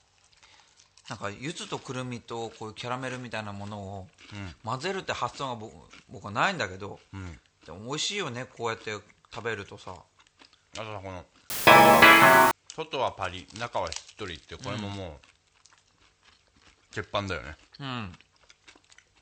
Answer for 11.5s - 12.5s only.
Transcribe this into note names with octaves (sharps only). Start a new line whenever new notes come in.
C#2 A#2 E3 E4 A4 G#5
E3 C#4 E4 G#4 A4 B4
C3 F#3